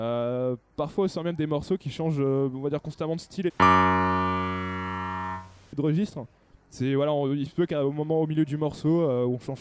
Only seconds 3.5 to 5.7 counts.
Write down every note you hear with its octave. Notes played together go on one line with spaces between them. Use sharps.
F#2 D6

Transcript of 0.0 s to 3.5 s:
Parfois, au sein même des morceaux qui changent, on va dire, constamment de style et